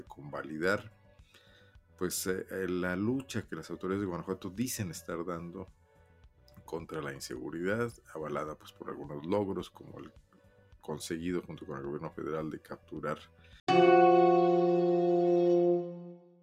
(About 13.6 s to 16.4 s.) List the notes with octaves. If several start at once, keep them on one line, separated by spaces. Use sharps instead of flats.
F3 F#4